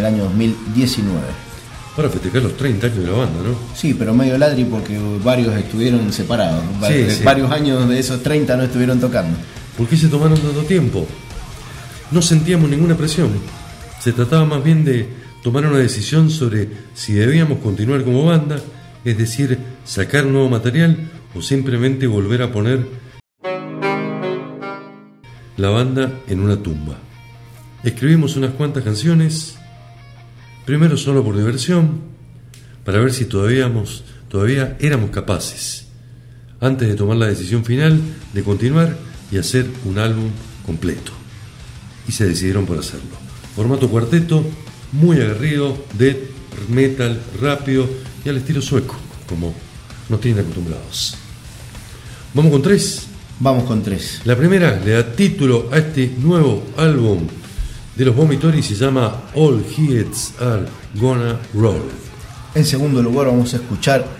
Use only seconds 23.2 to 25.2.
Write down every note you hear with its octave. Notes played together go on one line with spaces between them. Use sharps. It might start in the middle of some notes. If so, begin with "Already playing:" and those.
C3 D#3 F#3 G#3
G3
F#3
G3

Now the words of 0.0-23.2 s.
año 2019. Para festejar los 30 años de la banda, ¿no? Sí, pero medio ladri porque varios estuvieron separados. Va- Sí, sí. Varios años de esos 30 no estuvieron tocando. ¿Por qué se tomaron tanto tiempo? No sentíamos ninguna presión. Se trataba más bien de tomar una decisión sobre si debíamos continuar como banda, es decir, sacar nuevo material o simplemente volver a poner